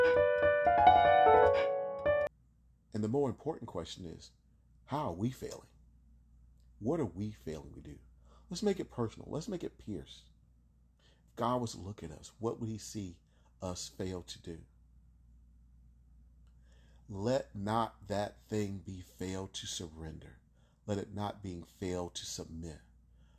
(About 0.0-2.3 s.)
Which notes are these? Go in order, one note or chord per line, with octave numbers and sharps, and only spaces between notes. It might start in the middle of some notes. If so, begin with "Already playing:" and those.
Already playing: B4
D5
D5
F5
G#5
F#5
F5
D5
A4
B4
C#5
D5